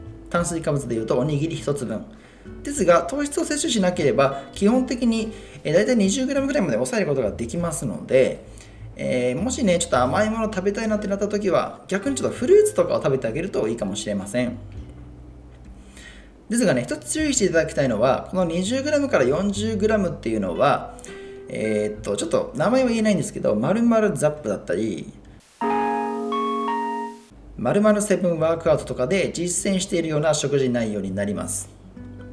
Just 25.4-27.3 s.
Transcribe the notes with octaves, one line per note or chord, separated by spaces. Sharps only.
A#3 C#4 G#4 A#5
G#5
A#5
C#6
A#5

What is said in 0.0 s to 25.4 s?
炭水化物でいうとおにぎり1つ分。ですが糖質を摂取しなければ基本的に 大体 20g ぐらいまで抑えることができますので えー、もしねちょっと甘いもの食べたいなってなった時は逆にちょっとフルーツとかを食べてあげるといいかもしれません。ですがね一つ注意していただきたいのはこの 20g から 40g っていうのは えー、っとちょっと名前は言えないんですけど〇〇ザップだったり